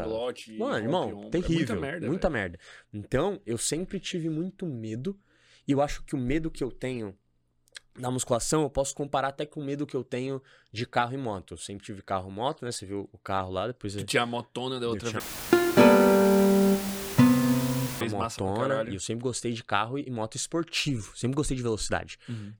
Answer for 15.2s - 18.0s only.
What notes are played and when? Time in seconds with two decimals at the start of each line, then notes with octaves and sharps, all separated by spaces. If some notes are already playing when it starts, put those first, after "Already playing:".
15.53 F4
15.77 G3 A#3 B3 A4 B4
17.18 C3 B3